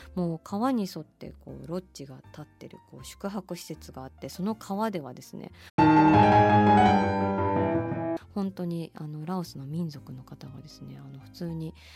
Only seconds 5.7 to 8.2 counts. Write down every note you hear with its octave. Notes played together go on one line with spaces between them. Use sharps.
D#3 A5
G3 A5
A5
G#2 G#5
G5
G#2 G#5
G#2 G#5
G3 G#5
F#5
G2 G5
G2
G3
G2
E3
E3
E3